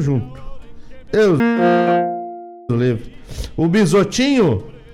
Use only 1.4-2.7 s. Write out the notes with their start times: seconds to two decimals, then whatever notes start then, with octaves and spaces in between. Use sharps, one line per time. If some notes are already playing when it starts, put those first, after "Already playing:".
Already playing: A#3
1.59 F3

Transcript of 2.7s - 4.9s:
o livre. O Bisotinho